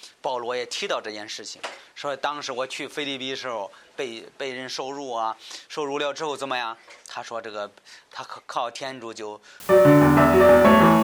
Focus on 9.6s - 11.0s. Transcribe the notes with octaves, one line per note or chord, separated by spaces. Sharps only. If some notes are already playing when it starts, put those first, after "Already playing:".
F#3 D5
D3
E2
E2 E5
F#3
D5
E2
A3 C#5
E3